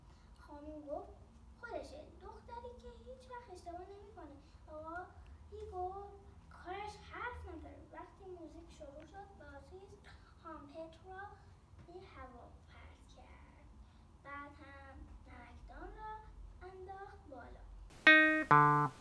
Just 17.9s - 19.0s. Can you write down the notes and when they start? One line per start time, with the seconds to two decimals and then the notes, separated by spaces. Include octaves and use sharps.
18.07 D#4
18.51 D3